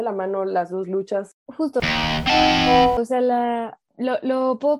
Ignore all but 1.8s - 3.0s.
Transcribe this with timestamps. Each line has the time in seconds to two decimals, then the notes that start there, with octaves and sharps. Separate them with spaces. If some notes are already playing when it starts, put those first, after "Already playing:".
1.83 D#2
2.27 C4 D#4 D#5 F#5 A5
2.66 B4 F#5 B5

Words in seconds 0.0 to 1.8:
de la mano las dos luchas. Justo,